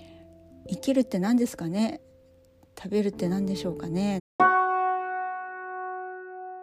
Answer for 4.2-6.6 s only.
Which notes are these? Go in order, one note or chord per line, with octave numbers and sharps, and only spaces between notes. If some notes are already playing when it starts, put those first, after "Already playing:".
F#4 F#5 C#6